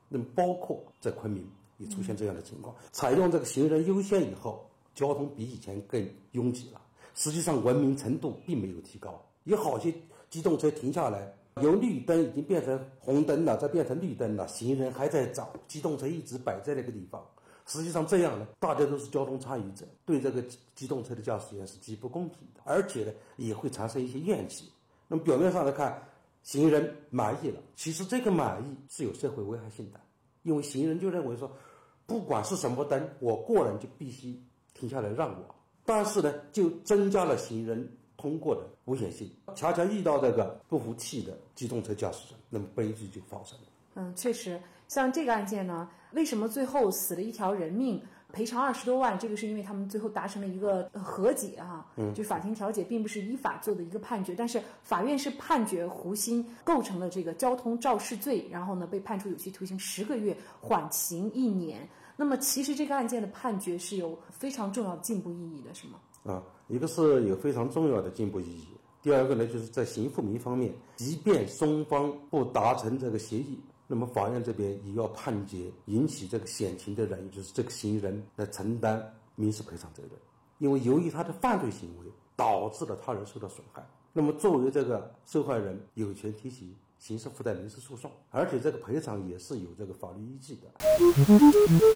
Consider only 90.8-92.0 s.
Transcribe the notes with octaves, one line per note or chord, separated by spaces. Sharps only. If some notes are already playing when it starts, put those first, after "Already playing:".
D#5
F4
C#3
G#3
D4
G#4
E3
A4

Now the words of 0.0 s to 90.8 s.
那么包括在昆明也出现这样的情况，采用这个行人优先以后，交通比以前更拥挤了。实际上文明程度并没有提高，有好些机动车停下来，由绿灯已经变成红灯了，再变成绿灯了，行人还在找，机动车一直摆在那个地方。实际上这样呢，大家都是交通参与者，对这个机动车的驾驶员是极不公平的，而且呢也会产生一些怨气。那么表面上来看。行人满意了，其实这个满意是有社会危害性的，因为行人就认为说，不管是什么灯，我过人就必须停下来让我，但是呢，就增加了行人通过的危险性，恰恰遇到这个不服气的机动车驾驶人，那么悲剧就发生了。嗯，确实，像这个案件呢，为什么最后死了一条人命？赔偿二十多万，这个是因为他们最后达成了一个和解啊，就法庭调解，并不是依法做的一个判决，但是法院是判决胡鑫构成了这个交通肇事罪，然后呢被判处有期徒刑十个月，缓刑一年。那么其实这个案件的判决是有非常重要的进步意义的，是吗？啊，一个是有非常重要的进步意义，第二个呢就是在刑复民方面，即便双方不达成这个协议。那么法院这边也要判决引起这个险情的人，就是这个嫌疑人来承担民事赔偿责任，因为由于他的犯罪行为导致了他人受到损害。那么作为这个受害人，有权提起刑事附带民事诉讼，而且这个赔偿也是有这个法律依据的。